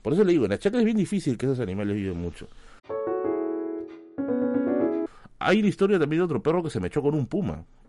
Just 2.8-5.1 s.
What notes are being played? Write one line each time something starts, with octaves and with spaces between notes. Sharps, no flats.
A4 C#5
F#4 A4
E4 G#4
C#4
B3
C#4
C#4
D4 F#4
E4 G#4